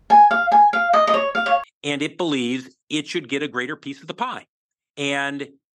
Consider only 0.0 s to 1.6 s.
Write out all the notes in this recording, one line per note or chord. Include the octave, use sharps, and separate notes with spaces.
G#5
F5
G#5
F5
D#5
D#5
C#5
F5
C#5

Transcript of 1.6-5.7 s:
and it believes it should get a greater piece of the pie. And